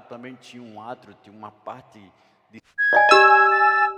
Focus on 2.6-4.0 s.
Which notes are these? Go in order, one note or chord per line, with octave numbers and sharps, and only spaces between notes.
G#6
D5 D#5 G#5
G4 D#5 G#5 E6
A6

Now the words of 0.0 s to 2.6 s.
também tinha um átrio, tinha uma parte de